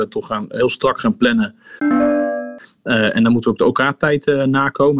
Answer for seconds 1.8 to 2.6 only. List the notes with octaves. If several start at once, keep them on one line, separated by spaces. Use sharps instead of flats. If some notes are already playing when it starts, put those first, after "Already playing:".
D4
B3
D5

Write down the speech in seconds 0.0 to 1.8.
we toch gaan, heel strak gaan plannen.